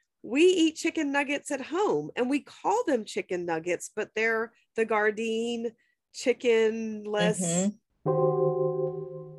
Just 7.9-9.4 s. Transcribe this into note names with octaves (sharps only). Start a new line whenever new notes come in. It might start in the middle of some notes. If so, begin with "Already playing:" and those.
D#3 F#4 G4 C5